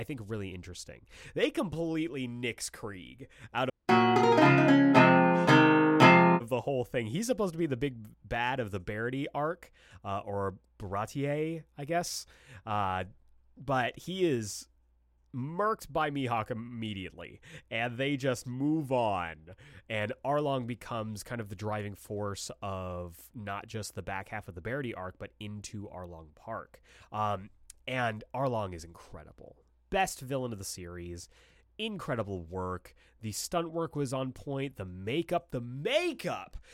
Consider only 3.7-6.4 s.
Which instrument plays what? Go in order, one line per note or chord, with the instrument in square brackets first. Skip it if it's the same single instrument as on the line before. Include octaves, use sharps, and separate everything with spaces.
[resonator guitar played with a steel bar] A#2 F#3 F#4
G#4
A#4
G#4
D#4
C#3 F3 G#3 F4
D#4
C#4
C3 F3 G#3 C4
C3 D#3 G#3
C3 F3 G#3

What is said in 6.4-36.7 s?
of the whole thing. He's supposed to be the big bad of the Barady arc, uh, or Baratie, I guess. Uh, but he is murked by Mihawk immediately, and they just move on. And Arlong becomes kind of the driving force of not just the back half of the Barady arc, but into Arlong Park. Um, and Arlong is incredible. Best villain of the series incredible work. The stunt work was on point. The makeup, the makeup.